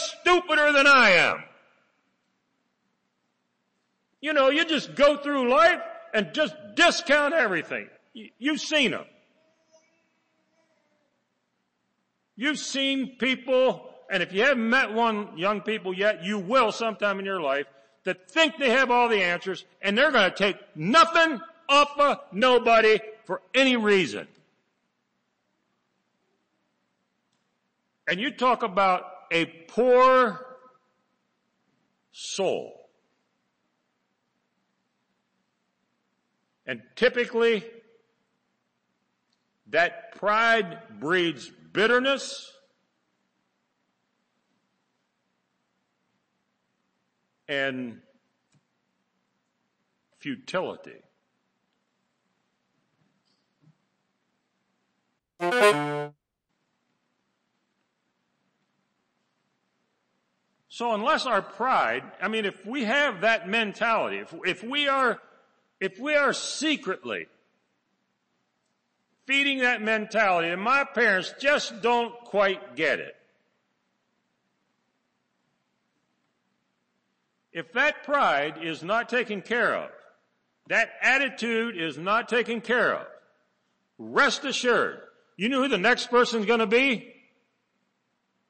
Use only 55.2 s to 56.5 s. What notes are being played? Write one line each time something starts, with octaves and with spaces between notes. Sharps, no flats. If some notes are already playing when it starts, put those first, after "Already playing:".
F3
B3
G#3
D3